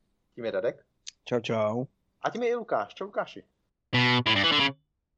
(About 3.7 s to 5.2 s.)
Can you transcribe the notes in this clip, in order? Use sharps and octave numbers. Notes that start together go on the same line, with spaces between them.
B2
A2
G2
E3
D3
C#3